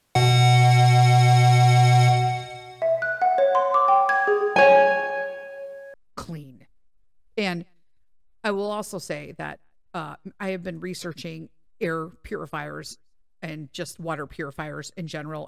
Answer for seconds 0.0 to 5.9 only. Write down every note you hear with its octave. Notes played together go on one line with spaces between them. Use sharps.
B2 F#5
E5
F#6
F#5
C#5
C6
D6
G5
G#6
G#4
C#5 G#5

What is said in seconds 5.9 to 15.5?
clean. And I will also say that uh, I have been researching air purifiers and just water purifiers in general.